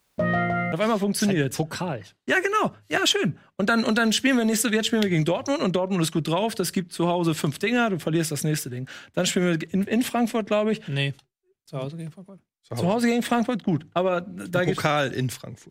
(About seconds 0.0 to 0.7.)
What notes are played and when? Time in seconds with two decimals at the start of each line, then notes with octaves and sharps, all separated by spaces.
0.18 A#2 F3 A#3 D#5
0.34 F5
0.50 F5